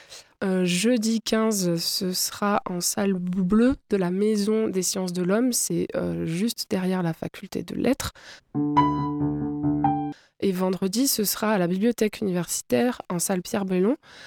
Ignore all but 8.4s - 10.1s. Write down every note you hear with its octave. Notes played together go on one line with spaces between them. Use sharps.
D3
D2 B5
D3
D2
D3
D2
D3 G5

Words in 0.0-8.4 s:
Euh, jeudi 15, ce sera en salle bleue de la Maison des sciences de l'homme. C'est euh, juste derrière la faculté de lettres.